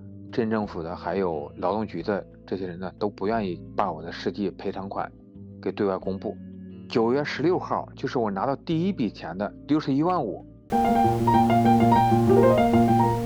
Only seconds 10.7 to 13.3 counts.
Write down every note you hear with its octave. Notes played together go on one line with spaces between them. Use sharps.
A#3 G5
A#3 F5
G5
A#2
A#2
A#5
A#2 G5
A#2 F5
A#3 G5
A#2 F5
A#5
A#2 G5
A#2
A#2 G4
A#4
A#3 C5
D#5
A#3 F5
A#2 F5
A#2 G5
A#3 A#5